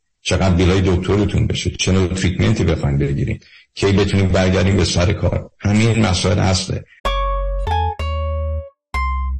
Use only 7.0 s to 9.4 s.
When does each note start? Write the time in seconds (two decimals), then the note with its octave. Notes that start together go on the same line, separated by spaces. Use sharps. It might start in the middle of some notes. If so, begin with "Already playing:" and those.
7.05 F#1 C#5 C#6 D6
7.67 E2 A4 G#5
7.99 D#2 C#5
8.94 C2 C6